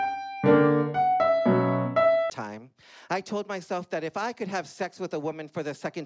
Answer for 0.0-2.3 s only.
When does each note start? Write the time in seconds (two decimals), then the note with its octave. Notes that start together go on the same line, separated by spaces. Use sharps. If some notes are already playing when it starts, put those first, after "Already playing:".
Already playing: G5
0.44 D3 A#3 D4
0.94 F#5
1.20 E5
1.46 B2 F#3 C#4
1.96 E5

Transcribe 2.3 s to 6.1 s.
time, I told myself that if I could have sex with a woman for the second